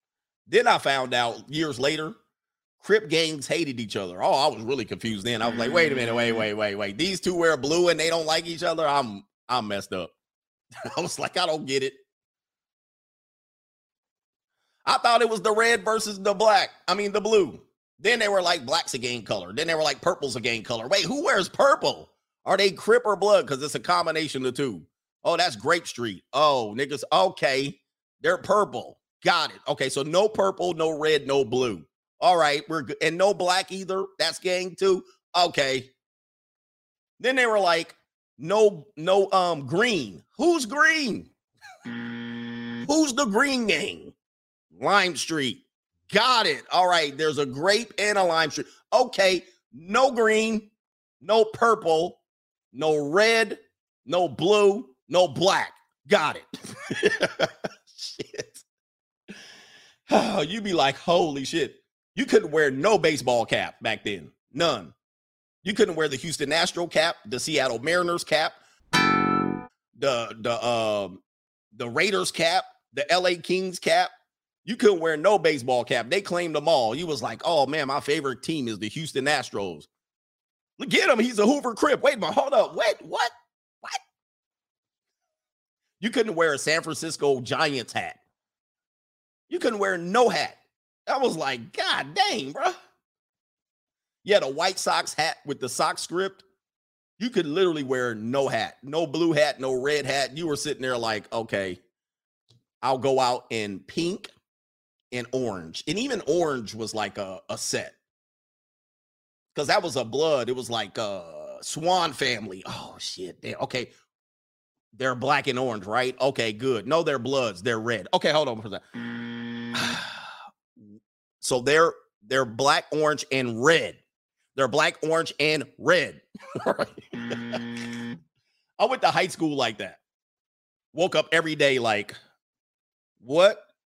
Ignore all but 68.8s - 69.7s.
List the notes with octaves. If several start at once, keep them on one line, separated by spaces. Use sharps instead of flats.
F#1 B3 A4 G5 E6